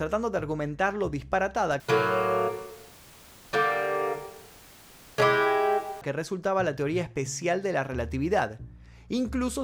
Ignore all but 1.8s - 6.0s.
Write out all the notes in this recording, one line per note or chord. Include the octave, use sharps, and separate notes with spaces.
A2 F#3 A#3
D3 G3 A#3
G#3 C#4 E4 G4